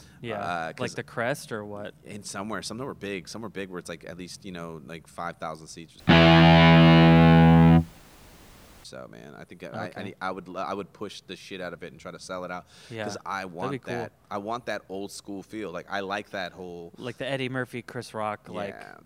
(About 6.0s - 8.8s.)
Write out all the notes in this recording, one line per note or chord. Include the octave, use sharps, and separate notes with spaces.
E2 E3 E4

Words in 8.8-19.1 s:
so. Man, I think I, I, Okay. need- I would I would push the shit out of it and try to sell it out Yeah, because I want be cool. that. I want that old school feel. Like I like that whole Like the Eddie Murphy, Chris Rock, like.